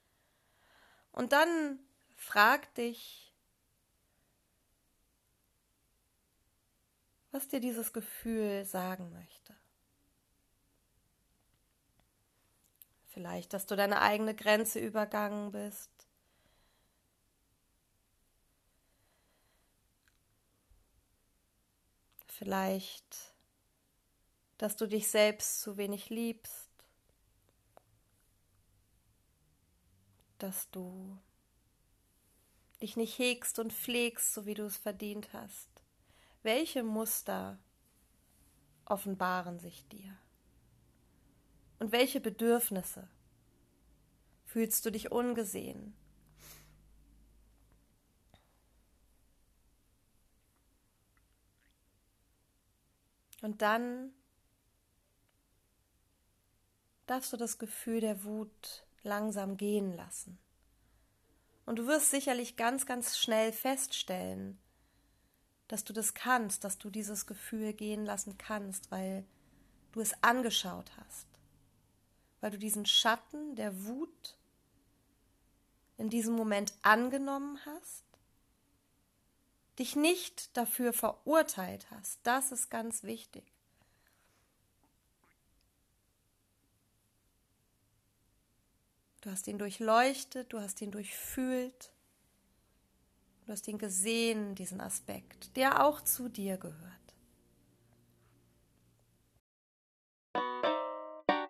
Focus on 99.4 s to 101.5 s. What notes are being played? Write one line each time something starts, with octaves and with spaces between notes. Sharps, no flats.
B3 F#4
D#4 A#4 C5 D5 E5
D4 F#4 G4 F#5 A#5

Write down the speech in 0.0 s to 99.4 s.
Und dann frag dich, was dir dieses Gefühl sagen möchte. Vielleicht, dass du deine eigene Grenze übergangen bist. Vielleicht, dass du dich selbst zu wenig liebst. Dass du dich nicht hegst und pflegst, so wie du es verdient hast. Welche Muster offenbaren sich dir? Und welche Bedürfnisse? Fühlst du dich ungesehen? Und dann darfst du das Gefühl der Wut langsam gehen lassen. Und du wirst sicherlich ganz, ganz schnell feststellen, dass du das kannst, dass du dieses Gefühl gehen lassen kannst, weil du es angeschaut hast, weil du diesen Schatten der Wut in diesem Moment angenommen hast dich nicht dafür verurteilt hast. Das ist ganz wichtig. Du hast ihn durchleuchtet, du hast ihn durchfühlt, du hast ihn gesehen, diesen Aspekt, der auch zu dir gehört.